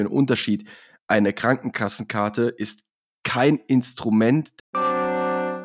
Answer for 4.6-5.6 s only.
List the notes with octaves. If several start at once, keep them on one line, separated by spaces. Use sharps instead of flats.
F#3 C4 D4 D6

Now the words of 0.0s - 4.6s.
einen Unterschied? Eine Krankenkassenkarte ist kein Instrument